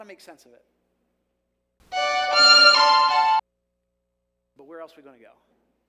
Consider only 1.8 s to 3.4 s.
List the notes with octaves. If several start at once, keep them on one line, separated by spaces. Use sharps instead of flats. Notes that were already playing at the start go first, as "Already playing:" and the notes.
D5 F#5
D5 F6
A5 C6
F#5 A5